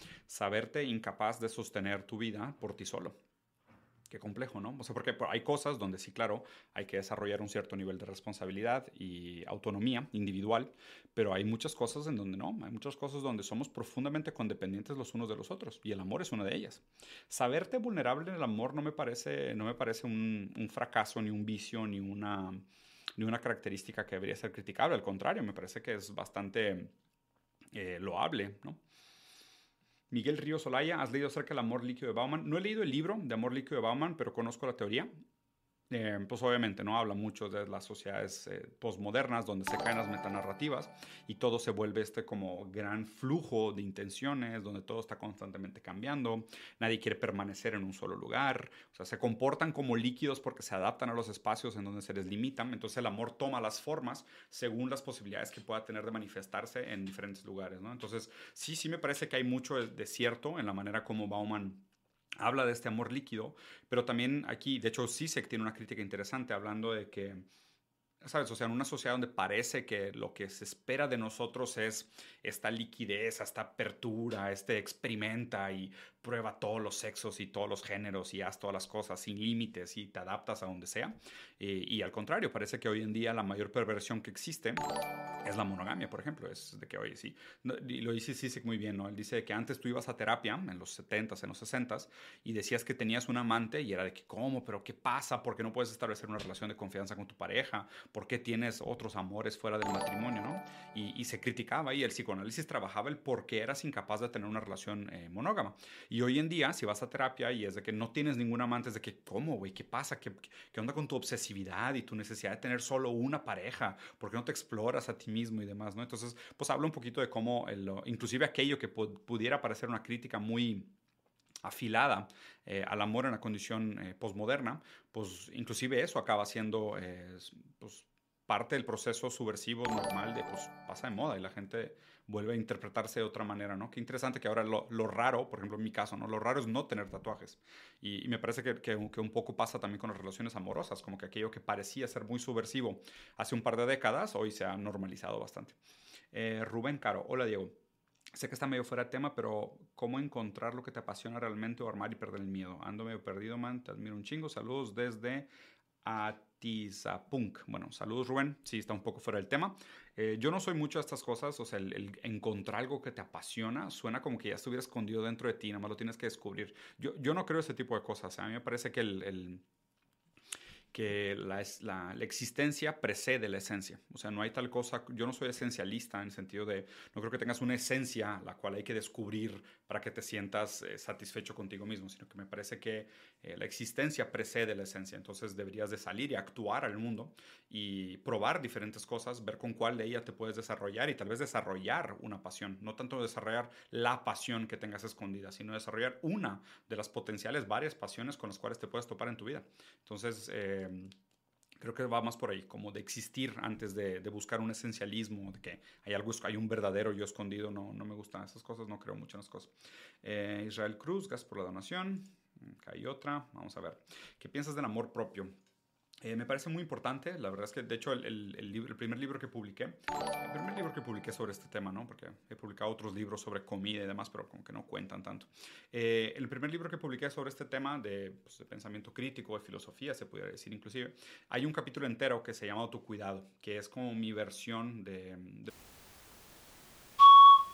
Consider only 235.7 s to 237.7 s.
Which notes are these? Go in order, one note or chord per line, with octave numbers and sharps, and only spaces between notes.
C#6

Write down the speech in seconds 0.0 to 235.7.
saberte incapaz de sostener tu vida por ti solo qué complejo, ¿no? O sea, porque hay cosas donde sí, claro, hay que desarrollar un cierto nivel de responsabilidad y autonomía individual, pero hay muchas cosas en donde no, hay muchas cosas donde somos profundamente condependientes los unos de los otros y el amor es una de ellas. Saberte vulnerable en el amor no me parece, no me parece un, fracaso, ni un vicio, ni una, ni una característica que debería ser criticable, al contrario, me parece que es bastante eh, loable, ¿no? Miguel Ríos Olaya, ¿has leído acerca del amor líquido de Bauman? No he leído el libro de amor líquido de Bauman, pero conozco la teoría. Eh, pues obviamente no habla mucho de las sociedades eh, postmodernas donde se caen las metanarrativas y todo se vuelve este como gran flujo de intenciones donde todo está constantemente cambiando, nadie quiere permanecer en un solo lugar, o sea, se comportan como líquidos porque se adaptan a los espacios en donde se les limitan, entonces el amor toma las formas según las posibilidades que pueda tener de manifestarse en diferentes lugares. Entonces sí, sí me parece que hay mucho de cierto en la manera como Bauman habla de este amor líquido, pero también aquí, de hecho, Sisek tiene una crítica interesante hablando de que ¿sabes? O sea, en una sociedad donde parece que lo que se espera de nosotros es esta liquidez, esta apertura, este experimenta y prueba todos los sexos y todos los géneros y haz todas las cosas sin límites y te adaptas a donde sea. Y, al contrario, parece que hoy en día la mayor perversión que existe es la monogamia, por ejemplo. Es de que hoy sí. Y lo dice Sisek muy bien, ¿no? Él dice que antes tú ibas a terapia en los 70s, en los 60s, y decías que tenías un amante y era de que, ¿cómo? ¿Pero qué pasa? ¿Por qué no puedes establecer una relación de confianza con tu pareja? ¿Por qué tienes otros amores fuera del matrimonio? ¿no? Y, se criticaba y el psicoanálisis trabajaba el por qué eras incapaz de tener una relación eh, monógama. Y hoy en día, si vas a terapia y es de que no tienes ningún amante, es de que, ¿cómo, güey? ¿Qué pasa? ¿Qué, ¿Qué onda con tu obsesividad y tu necesidad de tener solo una pareja? ¿Por qué no te exploras a ti mismo y demás? ¿no? Entonces, pues habla un poquito de cómo, inclusive aquello que pudiera parecer una crítica muy afilada eh, al amor en la condición eh, posmoderna, pues inclusive eso acaba siendo eh, pues, parte del proceso subversivo normal de pues pasa de moda y la gente vuelve a interpretarse de otra manera, ¿no? Qué interesante que ahora lo, raro, por ejemplo en mi caso, ¿no? Lo raro es no tener tatuajes y, me parece que, que, un poco pasa también con las relaciones amorosas, como que aquello que parecía ser muy subversivo hace un par de décadas, hoy se ha normalizado bastante. Rubén Caro, hola Diego. Sé que está medio fuera de tema, pero ¿cómo encontrar lo que te apasiona realmente o armar y perder el miedo? Ando medio perdido, man. Te admiro un chingo. Saludos desde Atizapunk. Bueno, saludos Rubén. Sí, está un poco fuera del tema. Eh, yo no soy mucho de estas cosas. O sea, el, encontrar algo que te apasiona suena como que ya estuviera escondido dentro de ti. Nada más lo tienes que descubrir. Yo, yo no creo ese tipo de cosas. A mí me parece que el que la, la, la, existencia precede la esencia. O sea, no hay tal cosa, yo no soy esencialista en el sentido de, no creo que tengas una esencia la cual hay que descubrir para que te sientas eh, satisfecho contigo mismo, sino que me parece que eh, la existencia precede la esencia. Entonces deberías de salir y actuar al mundo y probar diferentes cosas, ver con cuál de ellas te puedes desarrollar y tal vez desarrollar una pasión. No tanto desarrollar la pasión que tengas escondida, sino desarrollar una de las potenciales varias pasiones con las cuales te puedes topar en tu vida. Entonces, eh, Em, creo que va más por ahí, como de existir antes de, buscar un esencialismo, de que hay algo, hay un verdadero yo escondido, no, no me gustan esas cosas, no creo mucho en esas cosas. Eh, Israel Cruz, gracias por la donación. Acá hay otra, vamos a ver. ¿Qué piensas del amor propio? Eh, me parece muy importante, la verdad es que de hecho el, el, libro, el, primer libro que publiqué, el primer libro que publiqué sobre este tema, ¿no? porque he publicado otros libros sobre comida y demás, pero como que no cuentan tanto. Eh, el primer libro que publiqué sobre este tema de, pues, de, pensamiento crítico, de filosofía, se pudiera decir inclusive, hay un capítulo entero que se llama Autocuidado, que es como mi versión de, de